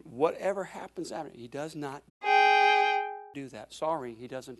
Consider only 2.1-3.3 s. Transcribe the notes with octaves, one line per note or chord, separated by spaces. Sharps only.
G#4 G5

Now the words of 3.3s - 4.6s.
do that. Sorry, he doesn't